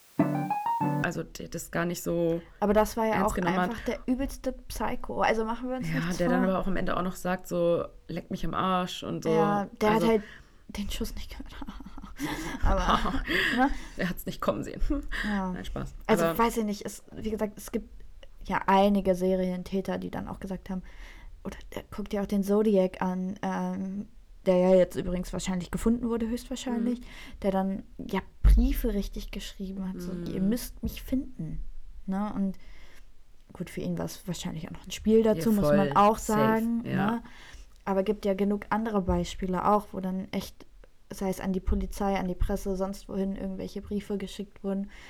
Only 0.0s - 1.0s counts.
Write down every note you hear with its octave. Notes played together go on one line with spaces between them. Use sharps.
D3 F#3 B3 D4 E5
G5
G#5
A#5
D3 F#3 B3 D4 A5